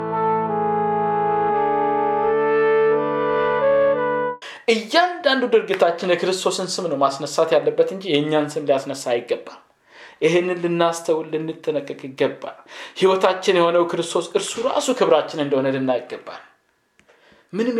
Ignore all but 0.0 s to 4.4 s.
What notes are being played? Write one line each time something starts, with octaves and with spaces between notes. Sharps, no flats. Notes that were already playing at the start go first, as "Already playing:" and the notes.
Already playing: A2 E3 A3
A4
G#4
D3 A3 D4
A4
B4
C#5
B4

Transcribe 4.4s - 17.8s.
እያንዳንዱ ድርጊታችን የክርስቶስን ስም ነው ማስነሳት ያለበት እንጂ የእኛን ስም ሊያስነሳ አይገባም። ይህንን ልናስተውል ልንጠነቀቅ ይገባል። ህይወታችን የሆነው ክርስቶስ እርሱ ራሱ ክብራችን እንደሆነ ልና ይገባል። ምንም